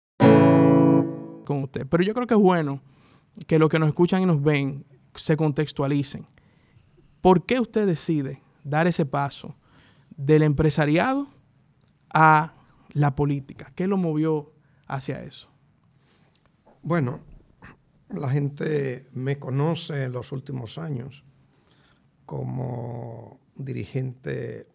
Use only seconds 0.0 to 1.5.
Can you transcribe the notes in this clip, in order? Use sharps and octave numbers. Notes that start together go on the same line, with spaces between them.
A2 C#3 E3 A3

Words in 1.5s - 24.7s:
con usted. Pero yo creo que es bueno que los que nos escuchan y nos ven se contextualicen. ¿Por qué usted decide dar ese paso del empresariado a la política? ¿Qué lo movió hacia eso? Bueno, la gente me conoce en los últimos años como dirigente